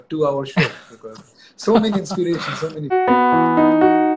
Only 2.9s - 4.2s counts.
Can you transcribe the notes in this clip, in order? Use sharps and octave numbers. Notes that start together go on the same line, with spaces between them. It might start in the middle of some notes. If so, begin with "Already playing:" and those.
Already playing: F#4
B3
E3
D#4
F#4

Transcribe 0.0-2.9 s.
two hour show because so many inspirations so many